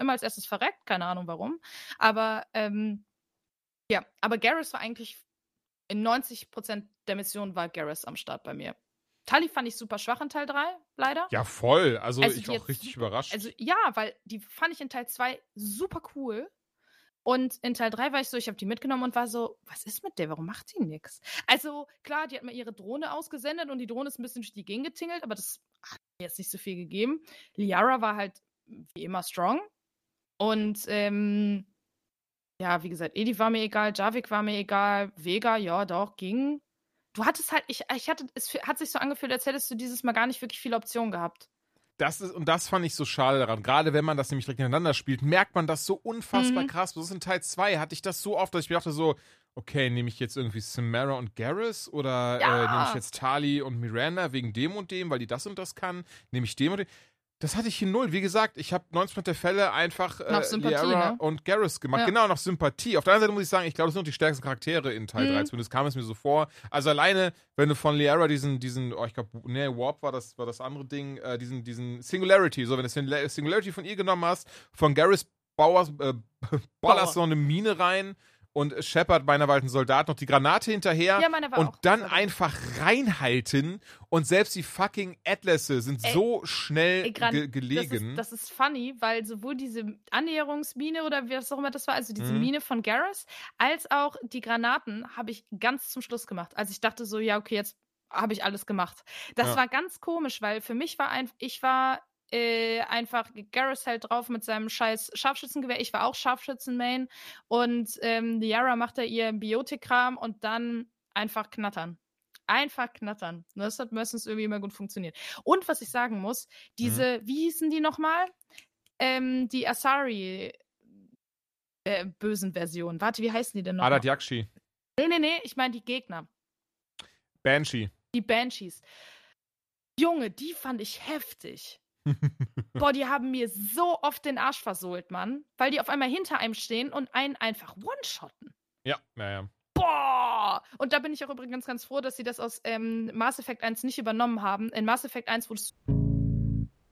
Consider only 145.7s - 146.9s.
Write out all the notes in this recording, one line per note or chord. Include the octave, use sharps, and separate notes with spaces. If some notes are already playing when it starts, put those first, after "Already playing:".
A1 C#3